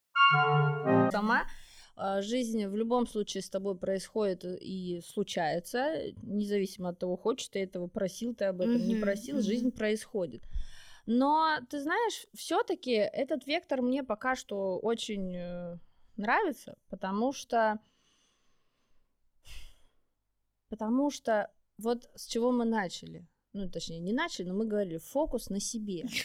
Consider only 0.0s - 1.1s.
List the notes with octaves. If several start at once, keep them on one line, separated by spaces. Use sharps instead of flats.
C#6 F6
D3
C#3
A#2 F3 G#3 C4 G4 D#5